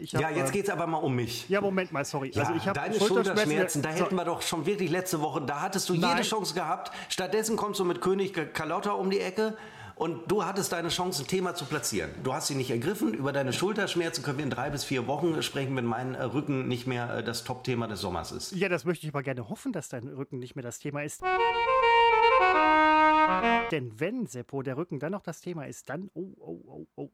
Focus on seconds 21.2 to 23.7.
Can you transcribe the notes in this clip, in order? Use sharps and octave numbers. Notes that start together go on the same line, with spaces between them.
F#4
A#4
A#4
C5
A#4
A4
A#4
C5
F#4
D#4
F#3
A#3